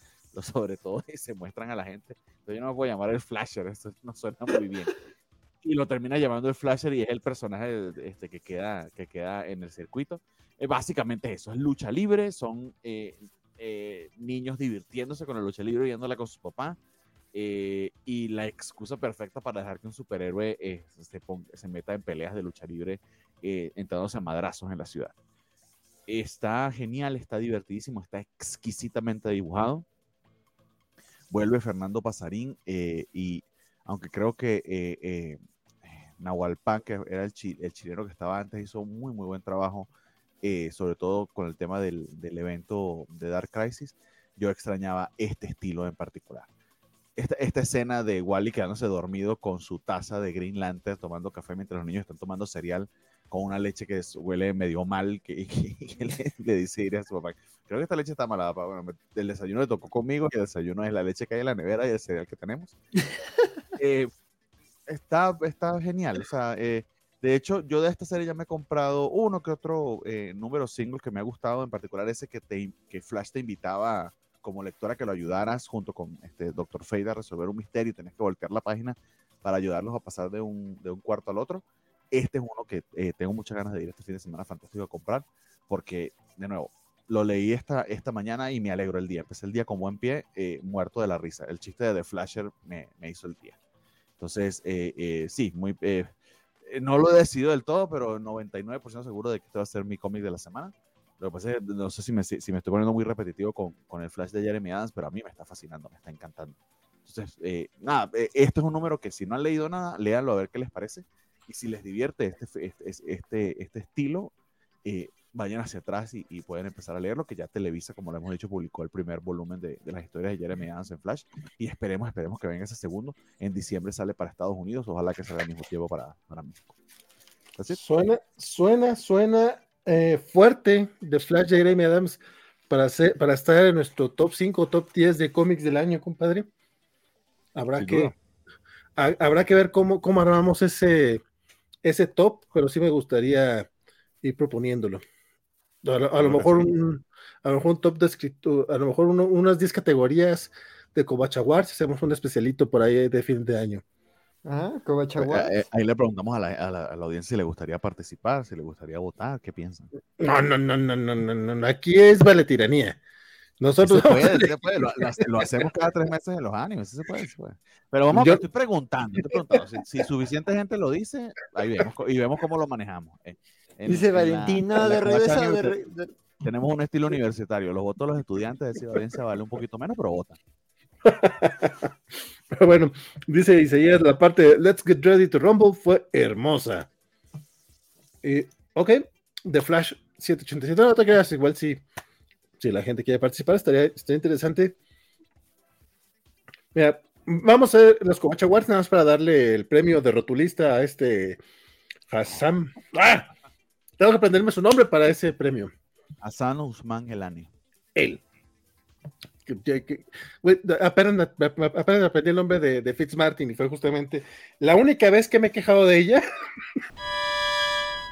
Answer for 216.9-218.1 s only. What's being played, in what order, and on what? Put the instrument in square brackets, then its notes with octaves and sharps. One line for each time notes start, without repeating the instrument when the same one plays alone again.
[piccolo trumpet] D5 [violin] B5 G#6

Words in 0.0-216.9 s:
los, sobre todo y se muestran a la gente. Entonces yo no me voy a llamar el Flasher, esto no suena muy bien. Y lo termina llamando el Flasher y es el personaje este, que, queda, que queda en el circuito. Eh, básicamente eso, es lucha libre, son eh, eh, niños divirtiéndose con la lucha libre, viéndola con su papá. y la excusa perfecta para dejar que un superhéroe se, se, meta en peleas de lucha libre, entrándose a madrazos en la ciudad. Está genial, está divertidísimo, está exquisitamente dibujado. Vuelve Fernando Pasarín y aunque creo que eh, eh, Nahualpan, que era el, el, chileno que estaba antes, hizo muy, muy buen trabajo, eh, sobre todo con el tema del, del, evento de Dark Crisis. Yo extrañaba este estilo en particular. Esta, esta, escena de Wally quedándose dormido con su taza de Green Lantern tomando café mientras los niños están tomando cereal con una leche que huele medio mal, que, le, dice a su papá, creo que esta leche está mala, papá. Bueno, el desayuno le tocó conmigo, y el desayuno es la leche que hay en la nevera y el cereal que tenemos. Eh, está, está genial. O sea, eh, de hecho, yo de esta serie ya me he comprado uno que otro eh, número single que me ha gustado, en particular ese que, te, que Flash te invitaba como lectora que lo ayudaras junto con este Dr. Fade a resolver un misterio y tenés que voltear la página para ayudarlos a pasar de un, de un cuarto al otro. Este es uno que tengo muchas ganas de ir este fin de semana fantástico a comprar porque, de nuevo, lo leí esta, esta mañana y me alegro el día. Empecé el día con buen pie, muerto de la risa. El chiste de The Flasher me, me hizo el día. Entonces, eh, eh, sí, muy, eh, no lo he decidido del todo, pero 99% seguro de que este va a ser mi cómic de la semana. Lo que pasa es que no sé si me, si me estoy poniendo muy repetitivo con, con, el flash de Jeremy Adams, pero a mí me está fascinando, me está encantando. Entonces, nada, esto es un número que si no han leído nada, léanlo a ver qué les parece. Y si les divierte este, este, este, este estilo, vayan hacia atrás y, pueden empezar a leerlo, que ya Televisa, como lo hemos dicho, publicó el primer volumen de, las historias de Jeremy Adams en Flash, y esperemos, esperemos que venga ese segundo. En diciembre sale para Estados Unidos, ojalá que salga al mismo tiempo para, para México. Suena, suena, suena eh, fuerte de Flash de Jeremy Adams para, hacer, para estar en nuestro top 5, top 10 de cómics del año, compadre. Habrá que, habrá que ver cómo, cómo armamos ese, ese top, pero sí me gustaría ir proponiéndolo. A lo, mejor un, a lo mejor un top de escritura, a lo mejor unas 10 categorías de Covachaguar, si hacemos un especialito por ahí de fin de año. Ah, Covachaguar. Eh, eh, ahí le preguntamos a la, a, la, audiencia si le gustaría participar, si le gustaría votar, ¿qué piensan? No, no, no, no, no, no, no, aquí es vale tiranía. Nosotros se puede, se puede. Lo, hacemos cada tres meses en los animes, se puede, se puede. Pero vamos Yo... a estoy preguntando, estoy preguntando. Si, si, suficiente gente lo dice, ahí vemos y vemos cómo lo manejamos. Eh. Dice Valentina de redes Tenemos un estilo universitario. Los votos de los estudiantes de Valencia vale un poquito menos, pero votan. pero bueno, dice Isaías, la parte de Let's Get Ready to Rumble fue hermosa. Y, ok, The Flash 787. No te quedas igual si, si la gente quiere participar, estaría, estaría interesante. Mira, vamos a ver los Covacha Awards nada más para darle el premio de rotulista a este Hassan. ¡Ah! Tengo que aprenderme su nombre para ese premio. Asano Usman Elani. Él. apenas, apenas, aprendí el nombre de, de Fitzmartin y fue justamente la única vez que me he quejado de ella.